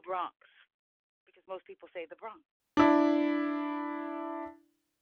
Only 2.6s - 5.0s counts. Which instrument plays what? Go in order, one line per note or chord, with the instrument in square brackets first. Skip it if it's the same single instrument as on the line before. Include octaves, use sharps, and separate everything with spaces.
[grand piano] D4 E4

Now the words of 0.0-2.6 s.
Bronx because most people say the Bronx,